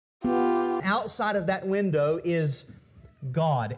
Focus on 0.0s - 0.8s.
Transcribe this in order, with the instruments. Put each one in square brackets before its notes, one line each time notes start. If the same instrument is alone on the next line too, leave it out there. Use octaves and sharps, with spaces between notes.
[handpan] B3 [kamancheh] F4 G4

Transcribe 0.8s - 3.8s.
outside of that window is God.